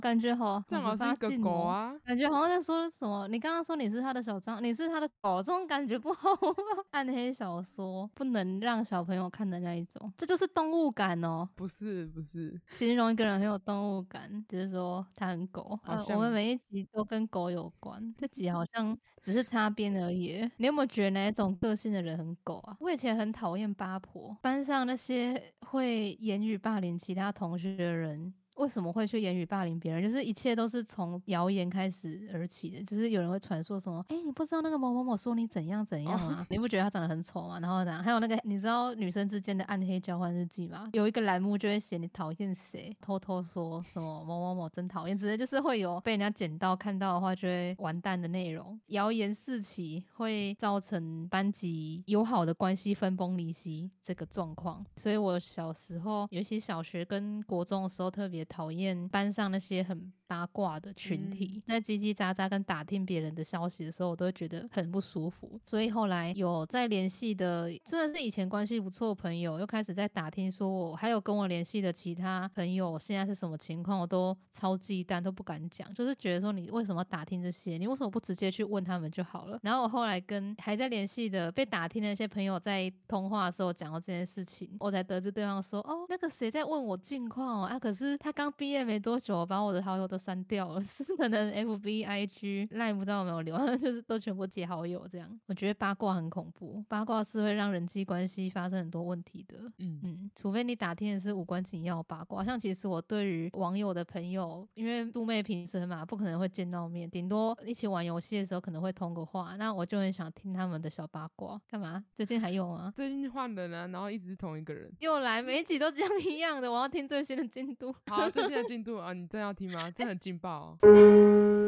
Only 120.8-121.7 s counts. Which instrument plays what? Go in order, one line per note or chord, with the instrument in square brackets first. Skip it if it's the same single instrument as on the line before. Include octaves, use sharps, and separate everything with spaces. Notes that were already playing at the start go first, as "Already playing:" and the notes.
[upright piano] G#3